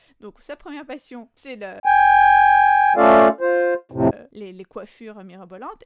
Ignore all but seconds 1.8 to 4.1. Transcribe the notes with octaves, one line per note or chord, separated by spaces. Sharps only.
G5 G#5
A3 C#4 F4 A4 D5 F5
F4 C5
F2 A2 C3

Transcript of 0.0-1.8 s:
Donc, sa première passion, c'est